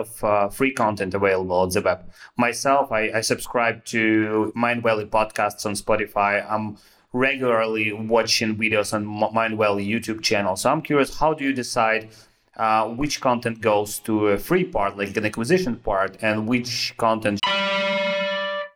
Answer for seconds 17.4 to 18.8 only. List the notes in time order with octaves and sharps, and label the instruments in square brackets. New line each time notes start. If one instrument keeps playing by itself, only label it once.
[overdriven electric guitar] D5 B5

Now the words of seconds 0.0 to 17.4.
of uh, free content available on the web. Myself, I, I subscribe to Mindvalley podcasts on Spotify. I'm regularly watching videos on Mindvalley YouTube channel. So I'm curious, how do you decide? Uh, which content goes to a free part, like an acquisition part, and which content